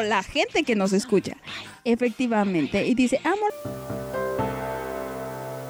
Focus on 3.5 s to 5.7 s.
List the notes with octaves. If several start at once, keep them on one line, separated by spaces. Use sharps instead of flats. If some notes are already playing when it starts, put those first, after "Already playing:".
Already playing: D5
C2
C2
G3 C5
C2 A4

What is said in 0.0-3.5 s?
la gente que nos escucha. Efectivamente. Y dice, amo